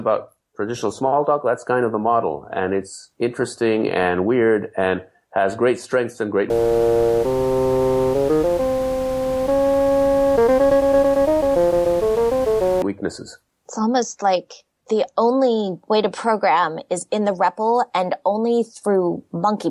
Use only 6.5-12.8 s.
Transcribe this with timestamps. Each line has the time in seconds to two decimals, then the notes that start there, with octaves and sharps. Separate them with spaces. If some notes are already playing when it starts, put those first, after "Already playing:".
Already playing: A#2
7.24 C3
8.14 C#3
8.29 D#3
8.43 F3
8.59 C4
9.48 C#4
10.37 A#3
10.48 C4
10.59 C#4
10.71 C#4
10.82 C#4
10.93 C#4
11.04 C#4
11.16 C#4
11.27 D#4
11.42 C#4
11.56 F3
11.72 F3
11.86 F3
12.01 A3
12.16 A#3
12.31 C4
12.46 A3
12.61 F#3